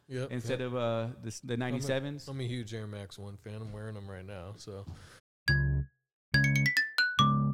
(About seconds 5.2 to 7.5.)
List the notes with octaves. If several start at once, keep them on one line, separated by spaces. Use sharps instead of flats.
C#2 C#3 F#3 G#6
C#3 G#3 C#4 G#6
C#7
C#7
B6
A6
F#6
C#3 G#3 B3 D6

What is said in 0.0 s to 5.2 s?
Yep. instead yep. of uh the, the I'm a- 97s. I'm a huge Air Max One fan. I'm wearing them right now. So,